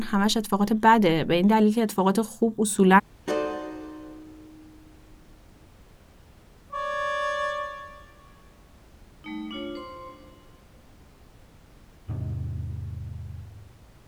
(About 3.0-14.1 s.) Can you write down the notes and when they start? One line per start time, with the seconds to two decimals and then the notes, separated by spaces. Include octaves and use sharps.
3.28 D#4 F#4 A4 C5 D5 D#5
6.72 C#5 D5
9.24 G3 A3 D#4
9.51 D4 F4 C#5
9.75 C5 C6
12.09 E2 G#2 C3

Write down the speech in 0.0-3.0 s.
همش اتفاقات بده. به این دلیل که اتفاقات خوب اصولا